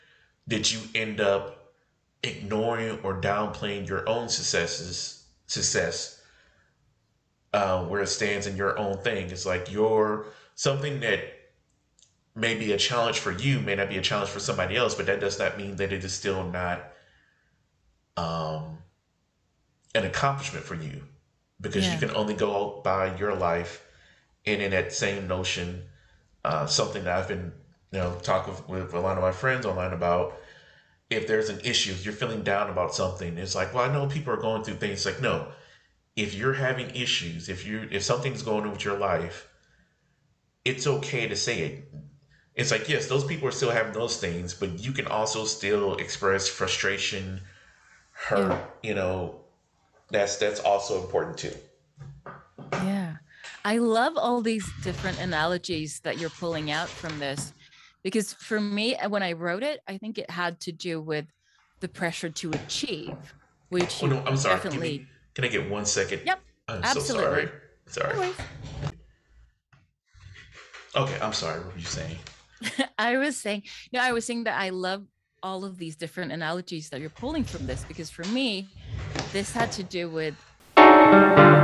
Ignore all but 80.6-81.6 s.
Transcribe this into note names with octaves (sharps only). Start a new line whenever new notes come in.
D4 D#4 F#4 G#4 C#5 E5
G3
D3 G3 F4